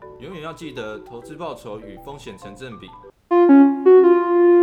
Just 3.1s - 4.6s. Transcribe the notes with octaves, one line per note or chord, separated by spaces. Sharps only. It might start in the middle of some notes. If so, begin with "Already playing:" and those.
F4
C#4
F#4
F4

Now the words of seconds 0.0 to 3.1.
永远要记得投资报酬与风险成正比。